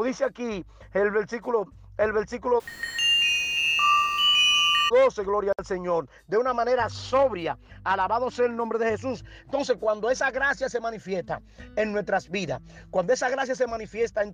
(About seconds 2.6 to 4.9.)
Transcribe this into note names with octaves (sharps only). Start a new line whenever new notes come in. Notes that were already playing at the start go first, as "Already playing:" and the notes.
A#6
A#6
F7
D#7
E7
D6
F#7
D#7
F7
A#6